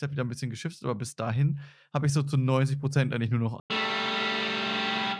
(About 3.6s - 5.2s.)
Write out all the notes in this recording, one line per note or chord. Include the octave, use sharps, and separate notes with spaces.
G3 A3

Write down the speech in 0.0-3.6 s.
das wieder ein bisschen geschiftet, aber bis dahin habe ich so zu 90 Prozent eigentlich nur noch